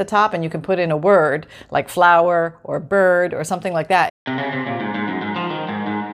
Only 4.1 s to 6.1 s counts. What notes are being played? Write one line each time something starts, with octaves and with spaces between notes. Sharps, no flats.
C3
C#3
C3
A#2
G#2
G#2
F#2
G#2
F3
D#3
G#2
G#2